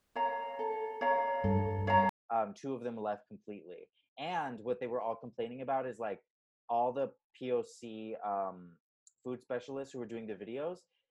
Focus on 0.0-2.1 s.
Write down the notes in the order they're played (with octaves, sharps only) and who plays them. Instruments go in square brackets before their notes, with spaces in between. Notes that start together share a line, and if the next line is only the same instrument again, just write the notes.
[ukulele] C#5 F5 A#5
A4
C#5 F5 A#5
[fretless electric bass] G2 [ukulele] A4
[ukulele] C#5 F5 A#5